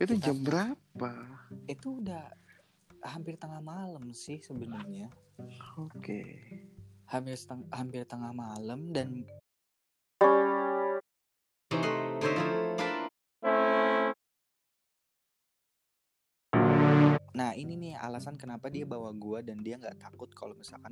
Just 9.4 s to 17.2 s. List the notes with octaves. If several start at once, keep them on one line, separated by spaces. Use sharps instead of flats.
G3 C#4
C3 E3 C#4 D#4
A3 D#5 F#5 C6
D3 D#4 C5 C#5 D#5 E5
F3 A3 E4
A#3 D4 F4 B4 E5 A5
A3 C4 C#4 E4
A#1 A#2 D3 F#3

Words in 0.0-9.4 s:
itu kita- jam berapa? itu udah hampir tengah malam sih sebenarnya. Oke. Hampir seteng- hampir tengah malam dan